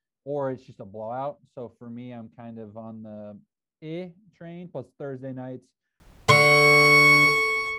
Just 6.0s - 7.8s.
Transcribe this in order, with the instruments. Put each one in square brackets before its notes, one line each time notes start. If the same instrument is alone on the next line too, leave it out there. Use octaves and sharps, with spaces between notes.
[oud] D3 [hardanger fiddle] C#6